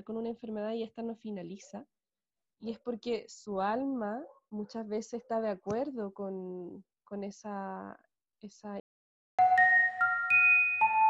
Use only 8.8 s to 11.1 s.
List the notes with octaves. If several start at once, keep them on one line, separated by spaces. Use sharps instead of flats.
F#5
A#6
F6
D#7
A5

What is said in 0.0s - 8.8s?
con una enfermedad y esta no finaliza. Y es porque su alma muchas veces está de acuerdo con, esa, esa